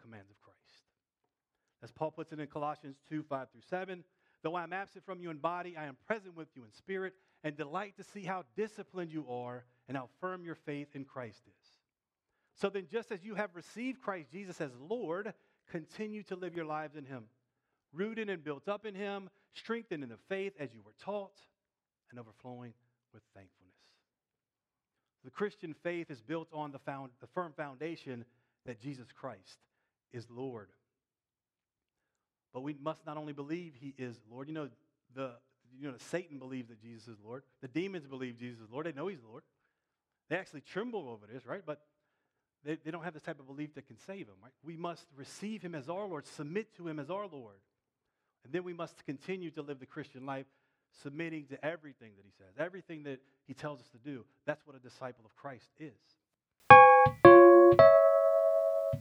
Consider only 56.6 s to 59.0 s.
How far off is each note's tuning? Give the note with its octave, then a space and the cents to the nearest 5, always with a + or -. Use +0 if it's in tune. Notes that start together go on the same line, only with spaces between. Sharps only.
C5 -45 G#5 -25 C#6 +0
F4 +0 C#5 +0
C#5 +0 E5 -25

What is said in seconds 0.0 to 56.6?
commands of Christ. As Paul puts it in Colossians 2 5 through 7, though I am absent from you in body, I am present with you in spirit, and delight to see how disciplined you are and how firm your faith in Christ is. So then, just as you have received Christ Jesus as Lord, continue to live your lives in Him, rooted and built up in Him, strengthened in the faith as you were taught, and overflowing with thankfulness. The Christian faith is built on the, found, the firm foundation that Jesus Christ is Lord. But we must not only believe He is Lord. You know, the you know, Satan believes that Jesus is Lord. The demons believe Jesus is Lord. They know He's Lord. They actually tremble over this, right? But they, they don't have this type of belief that can save them, right? We must receive him as our Lord, submit to him as our Lord. And then we must continue to live the Christian life submitting to everything that he says, everything that he tells us to do. That's what a disciple of Christ is.